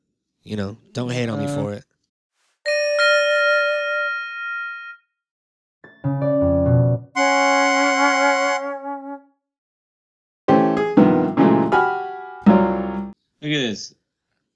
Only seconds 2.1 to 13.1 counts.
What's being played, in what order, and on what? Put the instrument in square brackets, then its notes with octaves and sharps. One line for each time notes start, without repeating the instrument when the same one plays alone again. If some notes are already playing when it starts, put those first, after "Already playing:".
[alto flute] D5 [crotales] A#6 D#7
[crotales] F6 A#6 D#7
[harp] A6
C#3
D5
F2
B2
[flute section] C#4 [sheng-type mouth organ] F#5 C6
[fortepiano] E3 A3 C#4 G4 C5
G#4
G2 C3 D#3 F3 B3
A#2 C#3 E3 F#3 G#3 A3
F#4 G4 G#5 B5 F6
C2 F#3 F4 C#5 D5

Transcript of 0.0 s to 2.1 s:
you know, don't hate on me Uh, for it.